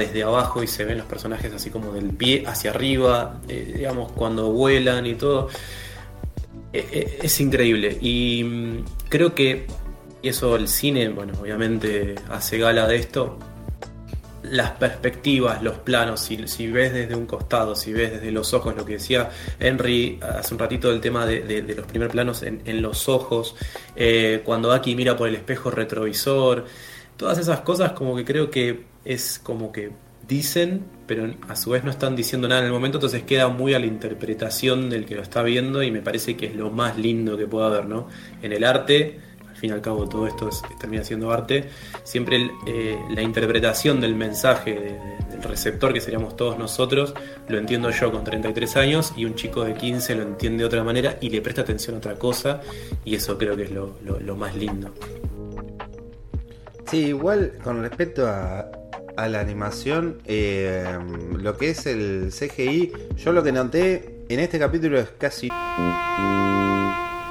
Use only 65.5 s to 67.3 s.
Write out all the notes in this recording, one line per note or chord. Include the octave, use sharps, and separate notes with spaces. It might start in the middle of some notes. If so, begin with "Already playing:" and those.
Already playing: F4
F2
G2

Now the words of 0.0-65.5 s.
desde abajo y se ven los personajes así como del pie hacia arriba, eh, digamos, cuando vuelan y todo, es increíble. Y mm, creo que eso el cine, bueno, obviamente hace gala de esto. Las perspectivas, los planos, si, ves desde un costado, si ves desde los ojos, lo que decía Henry hace un ratito del tema de, los primeros planos en, los ojos, eh, cuando Aki mira por el espejo retrovisor, todas esas cosas como que creo que es como que dicen, pero a su vez no están diciendo nada en el momento, entonces queda muy a la interpretación del que lo está viendo y me parece que es lo más lindo que puede haber, ¿no? En el arte, fin y al cabo todo esto es- termina siendo arte, siempre eh, la interpretación del mensaje de- de- del receptor, que seríamos todos nosotros, lo entiendo yo con 33 años y un chico de 15 lo entiende de otra manera y le presta atención a otra cosa y eso creo que es lo, más lindo. Sí, igual con respecto a, a la animación, eh, lo que es el CGI, yo lo que noté en este capítulo es casi